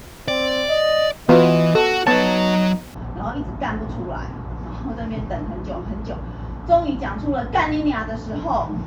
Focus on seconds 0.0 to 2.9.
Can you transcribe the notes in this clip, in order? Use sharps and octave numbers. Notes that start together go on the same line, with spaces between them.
C4 D5
D#5
E3 B3 F4 F#4 D#5
F#4 A4
F#3 B3 D#4 C#5 A5